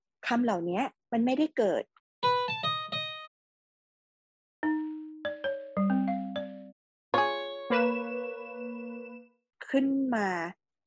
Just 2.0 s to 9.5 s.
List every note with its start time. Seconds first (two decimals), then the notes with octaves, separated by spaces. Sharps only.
2.23 B4
2.48 A5
2.63 D#5
2.92 D#5
4.63 D#4
5.25 D5
5.44 C#5
5.77 G3
5.90 C4
6.08 F5
6.36 D5
7.14 F4 G#4 C#5
7.70 A#3 B4 E7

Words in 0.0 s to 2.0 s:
คำเหล่านี้มันไม่ได้เกิด